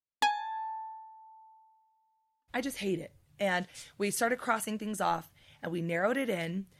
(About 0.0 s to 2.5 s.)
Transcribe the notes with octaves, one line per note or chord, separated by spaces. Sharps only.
G#5 A5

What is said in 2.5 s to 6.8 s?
I just hate it. And we started crossing things off and we narrowed it in.